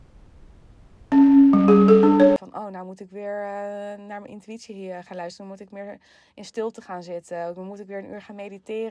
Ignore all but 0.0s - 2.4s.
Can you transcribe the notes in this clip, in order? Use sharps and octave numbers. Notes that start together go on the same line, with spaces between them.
C#4
G3
G#4
A4
D4
C#5